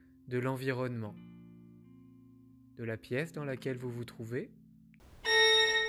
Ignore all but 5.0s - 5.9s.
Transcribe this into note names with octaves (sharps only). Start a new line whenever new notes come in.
A4 A#6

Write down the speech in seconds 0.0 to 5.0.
de l'environnement, de la pièce dans laquelle vous vous trouvez,